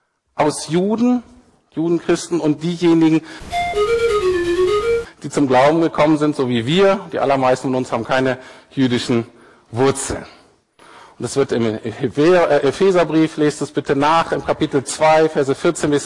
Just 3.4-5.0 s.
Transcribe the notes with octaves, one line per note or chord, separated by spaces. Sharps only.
F5
G#4
A#4
A#4
G#4
F#4
F4
F4
F#4
G#4
A#4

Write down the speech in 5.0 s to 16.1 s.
die zum Glauben gekommen sind, so wie wir. Die allermeisten von uns haben keine jüdischen Wurzeln. Das wird im äh, Epheserbrief, lest es bitte nach, im Kapitel 2, Verse 14 bis